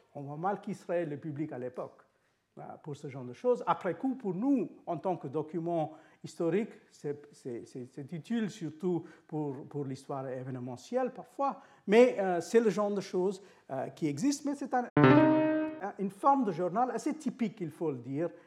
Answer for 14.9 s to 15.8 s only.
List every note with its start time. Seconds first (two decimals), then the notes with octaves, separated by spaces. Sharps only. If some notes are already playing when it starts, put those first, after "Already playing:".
14.97 D3
15.03 C3
15.10 D4
15.17 D#4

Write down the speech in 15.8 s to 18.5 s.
une forme de journal assez typique, il faut le dire,